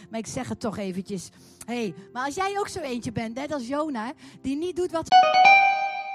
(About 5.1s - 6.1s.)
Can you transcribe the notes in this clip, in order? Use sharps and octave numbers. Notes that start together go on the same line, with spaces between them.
F#5
D#5
F#5
G5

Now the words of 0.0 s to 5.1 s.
Maar ik zeg het toch eventjes. hey, maar als jij ook zo eentje bent, net als Jona, die niet doet wat